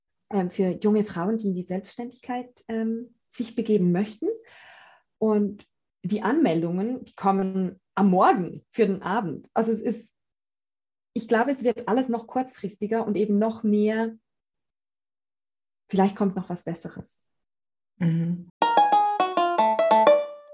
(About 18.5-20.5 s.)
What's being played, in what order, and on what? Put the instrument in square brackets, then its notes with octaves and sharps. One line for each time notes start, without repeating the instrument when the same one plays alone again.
[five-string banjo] A#4
G#5
G#4
F#4
F4
A3
E5
A3
D5